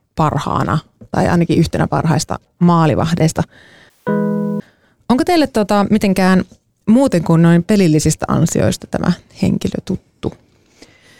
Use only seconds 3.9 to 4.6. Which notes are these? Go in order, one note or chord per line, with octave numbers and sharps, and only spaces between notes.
E3 G#3 B4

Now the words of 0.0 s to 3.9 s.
parhaana tai ainakin yhtenä parhaista maalivahdeista.